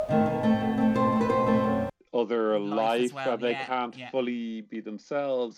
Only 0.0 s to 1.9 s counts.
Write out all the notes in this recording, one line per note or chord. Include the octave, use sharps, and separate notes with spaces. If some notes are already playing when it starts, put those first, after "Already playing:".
Already playing: D#5
C3 D#3 A3
B2
A3 C4
B2
A3 C4
B2 C5
A3 C4
B4
B2 C5
A3 C4
F#2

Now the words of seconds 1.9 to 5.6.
other Life life, well, they yeah, can't yeah. fully be themselves?